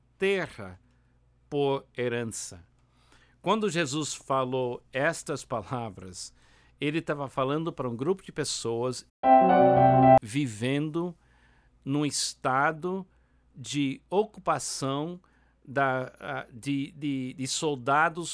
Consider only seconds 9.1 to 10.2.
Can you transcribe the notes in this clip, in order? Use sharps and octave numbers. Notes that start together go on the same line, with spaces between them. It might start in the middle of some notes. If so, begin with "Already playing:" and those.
C4 E5 G5
F#3
D5 F#5
C3
C3 E5 G5
C4
E5 G5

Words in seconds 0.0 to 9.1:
terra por herança. Quando Jesus falou estas palavras, ele estava falando para um grupo de pessoas